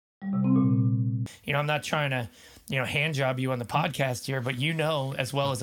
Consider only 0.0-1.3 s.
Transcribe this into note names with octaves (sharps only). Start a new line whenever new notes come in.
G3
C3
C4
A#2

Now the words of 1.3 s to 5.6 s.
you know, I'm not trying to, you know, hand job you on the podcast here, but you know as well as